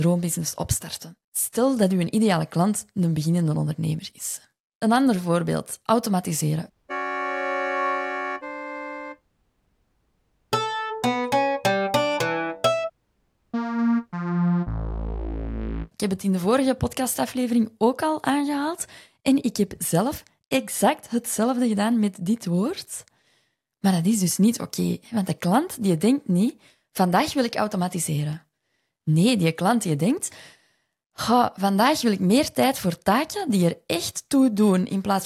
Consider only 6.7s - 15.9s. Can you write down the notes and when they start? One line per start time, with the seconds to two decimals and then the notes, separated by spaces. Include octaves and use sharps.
6.90 C#4 F#4 C#5 D5
8.42 D4 C5
10.53 A4
11.04 B3
11.32 C#4
11.65 G3
11.94 D4
12.20 E3
12.64 E5
13.54 A#3
14.13 F3
14.67 A1